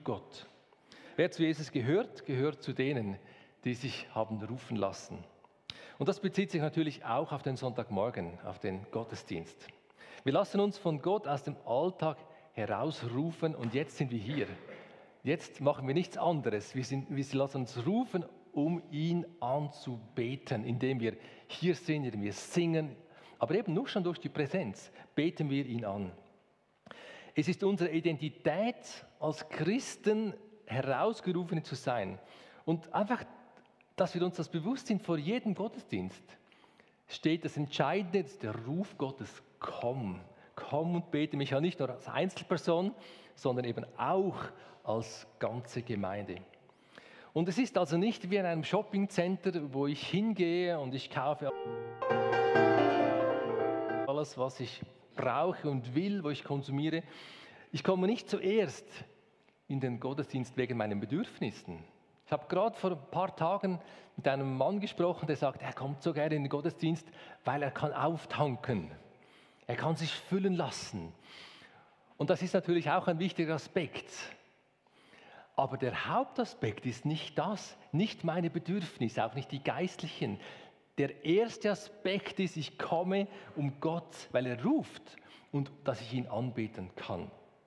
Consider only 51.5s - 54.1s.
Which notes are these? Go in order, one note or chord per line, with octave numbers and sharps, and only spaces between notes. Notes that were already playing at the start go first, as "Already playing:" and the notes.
Already playing: G4 A#4
A#2
C5
A#2 G4 A#4
G4 A#4
A#2 E4 G4
D4 F4
D4
A#2 C4 E4
C5
G4 A#4
A#2 A4
E4 G4
A#2 E4 G4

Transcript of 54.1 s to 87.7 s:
alles, was ich brauche und will, wo ich konsumiere. Ich komme nicht zuerst in den Gottesdienst wegen meinen Bedürfnissen. Ich habe gerade vor ein paar Tagen mit einem Mann gesprochen, der sagt, er kommt so gerne in den Gottesdienst, weil er kann auftanken. Er kann sich füllen lassen. Und das ist natürlich auch ein wichtiger Aspekt. Aber der Hauptaspekt ist nicht das, nicht meine Bedürfnisse, auch nicht die geistlichen. Der erste Aspekt ist, ich komme um Gott, weil er ruft und dass ich ihn anbeten kann.